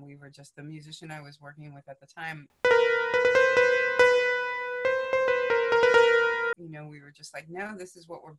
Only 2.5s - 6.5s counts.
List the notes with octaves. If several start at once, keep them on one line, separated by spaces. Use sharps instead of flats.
B4
A#4
B4
B4
C5
B4
B4
C5
C5
B4
A#4
A#4
B4
A#4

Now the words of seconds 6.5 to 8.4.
You know, we were just like, no, this is what we're.